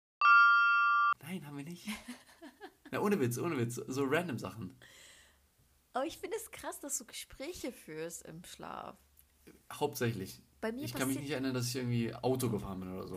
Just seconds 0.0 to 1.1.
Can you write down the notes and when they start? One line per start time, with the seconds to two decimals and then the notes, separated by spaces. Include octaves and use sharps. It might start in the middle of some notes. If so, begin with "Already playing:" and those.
0.21 D6 F6